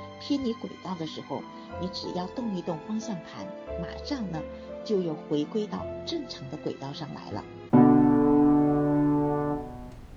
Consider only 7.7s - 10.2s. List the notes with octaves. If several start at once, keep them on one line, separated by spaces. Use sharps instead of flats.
B2 D3